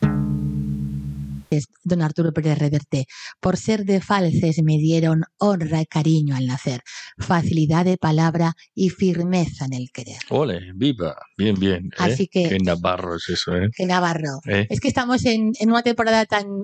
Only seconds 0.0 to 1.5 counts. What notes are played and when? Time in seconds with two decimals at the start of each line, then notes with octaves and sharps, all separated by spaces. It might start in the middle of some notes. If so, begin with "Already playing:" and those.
0.02 C#2 D3 G#3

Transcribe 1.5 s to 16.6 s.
don Arturo Pérez Reverte. Por ser de falces me dieron honra y cariño al nacer, facilidad de palabra y firmeza en el querer. Ole, viva, bien, bien. ¿eh? Así que- Qué navarro es eso, ¿eh? Que Navarro. ¿Eh? Es que estamos en, en una temporada tan,